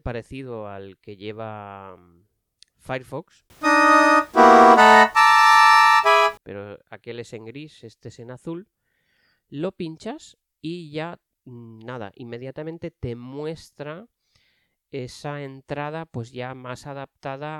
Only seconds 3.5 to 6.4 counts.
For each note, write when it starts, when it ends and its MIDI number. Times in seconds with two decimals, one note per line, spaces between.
3.64 4.19 62
3.64 4.19 63
3.64 4.19 75
3.64 4.19 87
4.36 4.74 58
4.36 4.74 59
4.36 4.74 64
4.36 4.74 66
4.36 4.74 67
4.77 5.03 57
4.77 5.03 69
4.77 5.03 75
4.77 5.03 78
4.77 5.03 82
4.77 5.03 83
5.16 5.99 81
5.16 5.99 82
5.16 5.99 86
5.16 5.99 88
6.05 6.26 68
6.05 6.26 76
6.05 6.26 80
6.05 6.26 83
6.05 6.26 86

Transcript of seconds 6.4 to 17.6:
pero aquel es en gris, este es en azul. Lo pinchas y ya mm, nada, inmediatamente te muestra esa entrada pues ya más adaptada